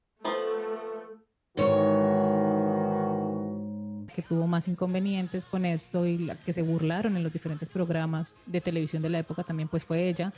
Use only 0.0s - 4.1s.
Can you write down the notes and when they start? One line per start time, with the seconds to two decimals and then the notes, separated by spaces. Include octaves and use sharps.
0.24 F3 A3 B3
1.57 G#2 D#3 E3 F#4 C#5